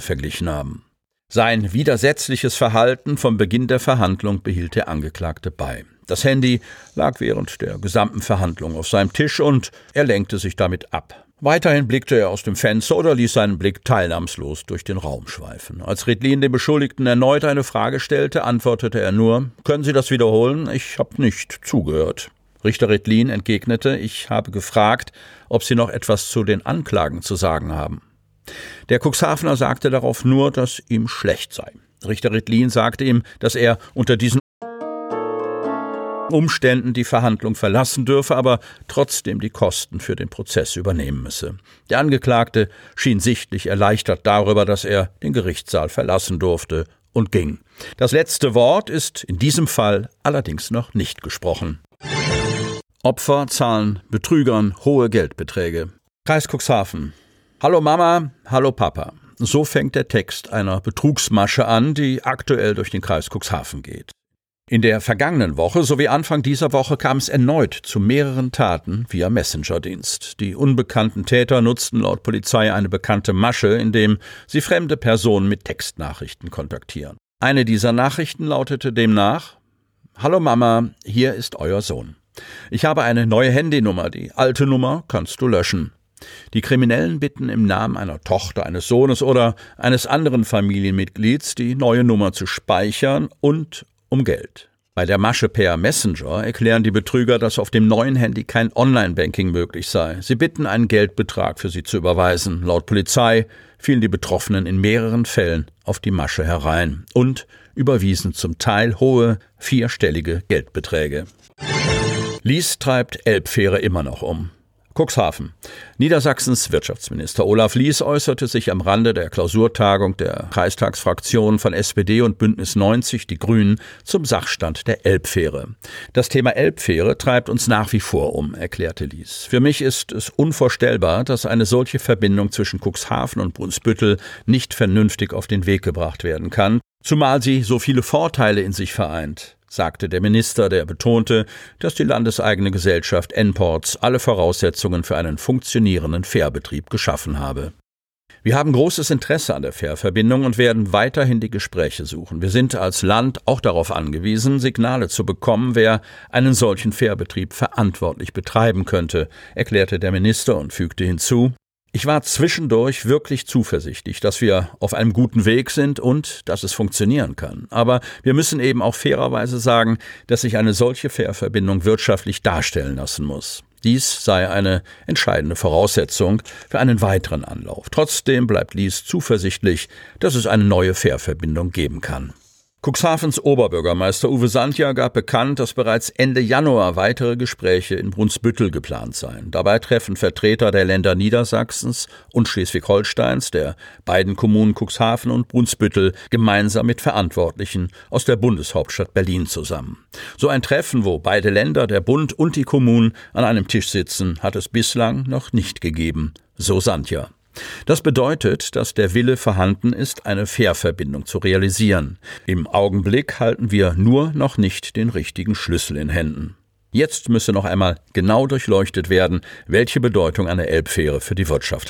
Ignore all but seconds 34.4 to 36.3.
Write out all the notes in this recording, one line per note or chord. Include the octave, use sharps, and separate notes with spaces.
A#3
D#4
A#2 A4 C#5
C5 C#5
A3 C#4 F5 A5
C#5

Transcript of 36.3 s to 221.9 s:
Umständen die Verhandlung verlassen dürfe, aber trotzdem die Kosten für den Prozess übernehmen müsse. Der Angeklagte schien sichtlich erleichtert darüber, dass er den Gerichtssaal verlassen durfte und ging. Das letzte Wort ist in diesem Fall allerdings noch nicht gesprochen. Opfer zahlen Betrügern hohe Geldbeträge. Kreis Cuxhaven. Hallo Mama, hallo Papa. So fängt der Text einer Betrugsmasche an, die aktuell durch den Kreis Cuxhaven geht. In der vergangenen Woche sowie Anfang dieser Woche kam es erneut zu mehreren Taten via Messengerdienst. Die unbekannten Täter nutzten laut Polizei eine bekannte Masche, indem sie fremde Personen mit Textnachrichten kontaktieren. Eine dieser Nachrichten lautete demnach Hallo Mama, hier ist euer Sohn. Ich habe eine neue Handynummer, die alte Nummer kannst du löschen. Die Kriminellen bitten im Namen einer Tochter, eines Sohnes oder eines anderen Familienmitglieds die neue Nummer zu speichern und um Geld. Bei der Masche per Messenger erklären die Betrüger, dass auf dem neuen Handy kein Online-Banking möglich sei. Sie bitten, einen Geldbetrag für sie zu überweisen. Laut Polizei fielen die Betroffenen in mehreren Fällen auf die Masche herein und überwiesen zum Teil hohe, vierstellige Geldbeträge. Lies treibt Elbfähre immer noch um. Cuxhaven. Niedersachsens Wirtschaftsminister Olaf Lies äußerte sich am Rande der Klausurtagung der Kreistagsfraktionen von SPD und Bündnis 90 Die Grünen zum Sachstand der Elbfähre. Das Thema Elbfähre treibt uns nach wie vor um, erklärte Lies. Für mich ist es unvorstellbar, dass eine solche Verbindung zwischen Cuxhaven und Brunsbüttel nicht vernünftig auf den Weg gebracht werden kann, zumal sie so viele Vorteile in sich vereint sagte der Minister, der betonte, dass die landeseigene Gesellschaft N-Ports alle Voraussetzungen für einen funktionierenden Fährbetrieb geschaffen habe. Wir haben großes Interesse an der Fährverbindung und werden weiterhin die Gespräche suchen. Wir sind als Land auch darauf angewiesen, Signale zu bekommen, wer einen solchen Fährbetrieb verantwortlich betreiben könnte, erklärte der Minister und fügte hinzu, ich war zwischendurch wirklich zuversichtlich, dass wir auf einem guten Weg sind und dass es funktionieren kann. Aber wir müssen eben auch fairerweise sagen, dass sich eine solche Fährverbindung wirtschaftlich darstellen lassen muss. Dies sei eine entscheidende Voraussetzung für einen weiteren Anlauf. Trotzdem bleibt Lies zuversichtlich, dass es eine neue Fährverbindung geben kann. Cuxhavens Oberbürgermeister Uwe Sandja gab bekannt, dass bereits Ende Januar weitere Gespräche in Brunsbüttel geplant seien. Dabei treffen Vertreter der Länder Niedersachsens und Schleswig-Holsteins, der beiden Kommunen Cuxhaven und Brunsbüttel, gemeinsam mit Verantwortlichen aus der Bundeshauptstadt Berlin zusammen. So ein Treffen, wo beide Länder, der Bund und die Kommunen an einem Tisch sitzen, hat es bislang noch nicht gegeben. So Sandja. Das bedeutet, dass der Wille vorhanden ist, eine Fährverbindung zu realisieren. Im Augenblick halten wir nur noch nicht den richtigen Schlüssel in Händen. Jetzt müsse noch einmal genau durchleuchtet werden, welche Bedeutung eine Elbfähre für die Wirtschaft